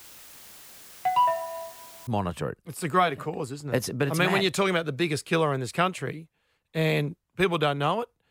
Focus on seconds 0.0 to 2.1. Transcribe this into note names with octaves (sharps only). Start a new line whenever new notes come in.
F#5
B5
E5